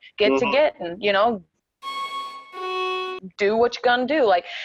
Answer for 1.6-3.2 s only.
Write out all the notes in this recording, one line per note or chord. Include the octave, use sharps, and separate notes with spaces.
C#6
F#4